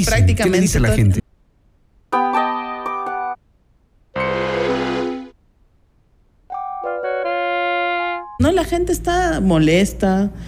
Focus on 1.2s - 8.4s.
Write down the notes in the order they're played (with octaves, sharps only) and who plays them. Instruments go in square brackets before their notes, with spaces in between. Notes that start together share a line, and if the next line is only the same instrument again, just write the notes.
[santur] B3 G4 G5
D#5 G5 A5 D6
D6
F#5
[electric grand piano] C2 C6 C#7 [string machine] F4 G#4 B4 [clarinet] C5
[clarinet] C4
[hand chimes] F#5 G5 D6
[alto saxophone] F4 [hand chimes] B4 D5 F6
[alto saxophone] F#4 [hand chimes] C#5 G#6
[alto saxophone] F4
[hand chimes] G#5 C6